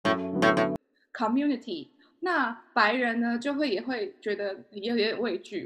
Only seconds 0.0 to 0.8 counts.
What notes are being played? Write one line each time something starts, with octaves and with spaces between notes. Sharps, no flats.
F#2 A2
D3 F#3 B3
A2
A2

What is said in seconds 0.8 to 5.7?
community。那白人呢，就会也会觉得也有点畏惧。